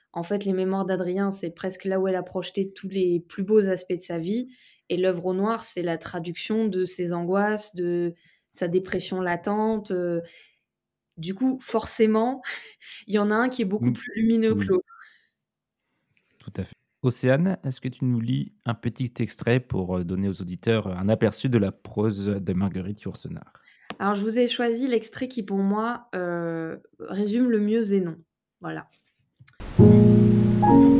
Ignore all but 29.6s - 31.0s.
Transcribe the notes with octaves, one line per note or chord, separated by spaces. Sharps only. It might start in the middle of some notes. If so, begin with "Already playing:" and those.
A#2 F3 G#3
G#5
C#3 A#3 C#4 A#5